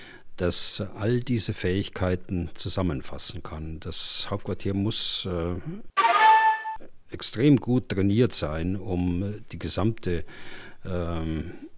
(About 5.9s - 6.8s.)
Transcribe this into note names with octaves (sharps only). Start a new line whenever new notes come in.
D6
A#5
F5
D#6
A5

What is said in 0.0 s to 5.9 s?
das all diese Fähigkeiten zusammenfassen kann. Das Hauptquartier muss äh,